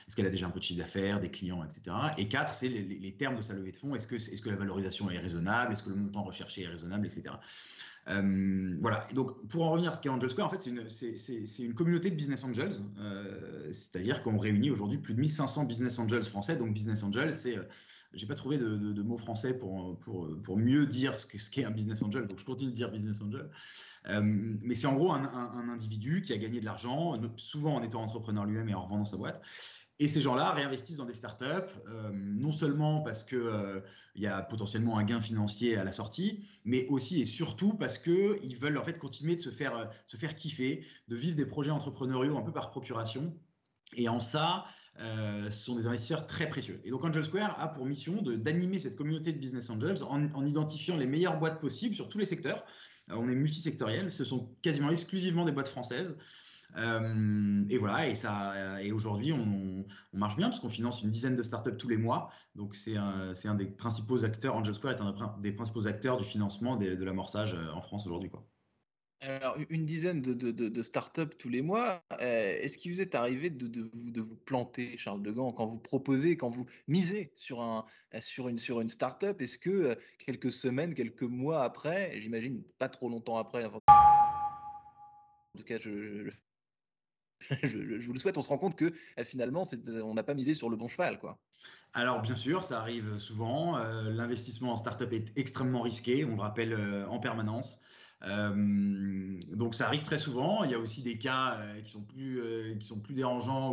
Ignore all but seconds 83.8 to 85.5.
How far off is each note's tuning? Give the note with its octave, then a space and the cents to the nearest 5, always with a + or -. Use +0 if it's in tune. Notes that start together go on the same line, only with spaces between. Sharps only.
G#5 +0 D6 +0